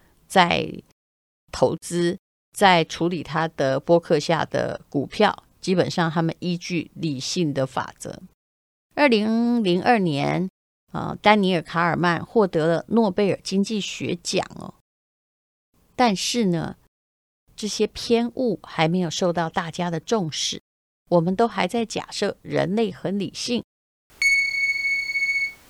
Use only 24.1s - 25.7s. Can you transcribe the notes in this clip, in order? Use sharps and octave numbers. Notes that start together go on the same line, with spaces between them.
C#7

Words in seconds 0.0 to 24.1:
在投资，在处理他的博客下的股票。基本上，他们依据理性的法则。二零零二年。啊，丹尼尔·卡尔曼获得了诺贝尔经济学奖哦，但是呢，这些偏误还没有受到大家的重视。我们都还在假设人类很理性。